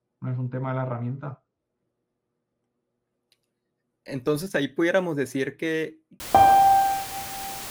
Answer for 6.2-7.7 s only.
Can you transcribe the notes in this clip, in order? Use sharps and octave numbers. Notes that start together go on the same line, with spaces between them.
G5